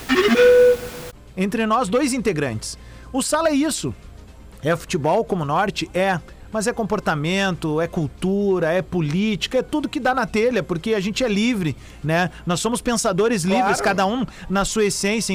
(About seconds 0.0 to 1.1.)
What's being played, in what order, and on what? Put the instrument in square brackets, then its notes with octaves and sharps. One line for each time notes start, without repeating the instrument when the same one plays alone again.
[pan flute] C4
F#4
G#4
A#3
B4